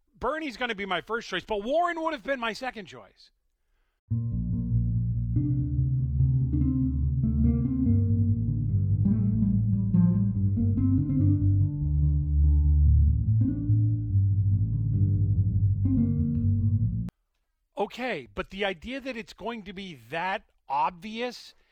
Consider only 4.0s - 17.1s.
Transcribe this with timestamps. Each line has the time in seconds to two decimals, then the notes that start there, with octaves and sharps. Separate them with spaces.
4.11 A#2
4.32 A#1
4.53 A#2
4.74 A#1
4.94 A#2
5.15 A#1
5.36 C3 D4
5.57 D2
5.78 C3
5.98 D2
6.19 C3
6.40 D2
6.53 D4
6.61 C3 C4
6.81 D2
7.02 C3
7.23 D2 A3
7.44 C3 A#3
7.65 D2 C4
7.85 G2 A#3
8.06 A1
8.27 A1
8.48 D3
8.69 G2
8.90 A1
9.05 G3
9.10 A2 A3
9.32 A1
9.42 G3
9.52 A2
9.73 A1 G3
9.93 A2 F3
10.14 A1 G3
10.35 G2
10.56 G1 A#3
10.77 G1 C4
10.98 D3 D4
11.09 C4
11.19 G2 D4
11.40 G1
11.60 D3
11.81 D2
12.02 D3
12.22 D2
12.43 D3
12.65 D2
12.85 A2
13.06 A1
13.27 A2
13.41 C4
13.47 A1 D4
13.68 A2
13.89 A1
14.10 G2
14.31 A1
14.52 A1
14.72 D3
14.93 G2
15.14 A1
15.35 F2
15.56 G1
15.76 G1
15.85 C4
15.97 D3 A#3
16.18 F2
16.39 G1
16.60 A2
16.81 A#1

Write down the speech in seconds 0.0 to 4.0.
Bernie's going to be my first choice, but Warren would have been my second choice.